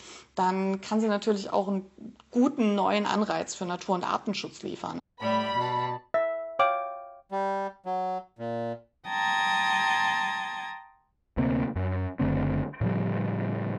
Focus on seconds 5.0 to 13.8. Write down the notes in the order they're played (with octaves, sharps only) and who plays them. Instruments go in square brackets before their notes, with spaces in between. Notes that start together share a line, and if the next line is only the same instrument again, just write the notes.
[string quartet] A2 G3 [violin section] B5
[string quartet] B2 A5
[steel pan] E5
C#5 F5 G5 D6
[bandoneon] G3
F#3
A#2
[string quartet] G5 A5 A#5 C6 D#6 G#6
[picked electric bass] D2 C3 A#3 C4
F#2
F#1 D3 A3 C4
A2 C#3 F3 G3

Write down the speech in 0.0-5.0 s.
dann kann sie natürlich auch einen guten neuen Anreiz für Natur- und Artenschutz liefern.